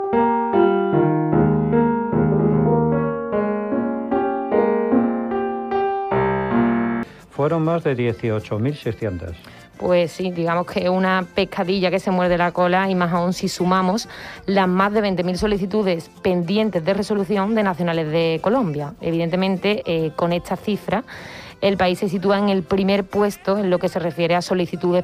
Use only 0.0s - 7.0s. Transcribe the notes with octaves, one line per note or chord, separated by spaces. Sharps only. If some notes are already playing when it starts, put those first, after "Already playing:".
Already playing: G4
A#3
G3 F4
D#3 F4
D#2 G#3
A#3
D#2 G#3
G3
G#3
D#2
A#3
C#4
G#3
A#2 C#4
C#4 G4
G#3 A#3
A#2 C4
G4
G4
C2
A#2